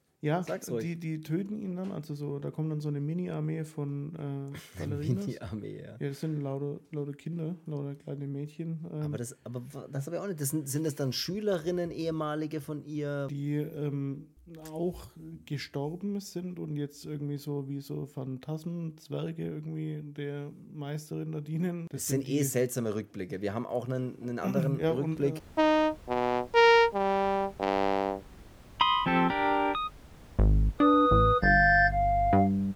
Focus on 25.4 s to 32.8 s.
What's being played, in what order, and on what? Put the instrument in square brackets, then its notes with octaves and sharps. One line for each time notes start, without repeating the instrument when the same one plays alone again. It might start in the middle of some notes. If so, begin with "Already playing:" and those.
[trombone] D#4
B2
A#4
G3
G2
[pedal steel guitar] B5 C6 D#6
F3 C4 G4 A4
D4 G4 A#4
D#6
[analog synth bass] G#1
[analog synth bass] D4 [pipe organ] B4 D#6
[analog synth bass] A1
[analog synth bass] G1 [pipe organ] F5 G6 A6
[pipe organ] F5
[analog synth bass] G2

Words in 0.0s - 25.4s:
Ja, Sag's ruhig. die, die töten ihn dann, also so, da kommt dann so eine Mini-Armee von äh, Ballerinas. Mini-Armee, ja. Ja, das sind lauter, lauter Kinder, lauter kleine Mädchen. Ähm, Aber das, aber das habe ich auch nicht. Das sind, sind das dann Schülerinnen, ehemalige von ihr? die ähm, auch gestorben sind und jetzt irgendwie so wie so Phantasmen, Zwerge irgendwie der Meisterin da dienen. Das sind eh die- seltsame Rückblicke. Wir haben auch einen, einen anderen ja, und, Rückblick.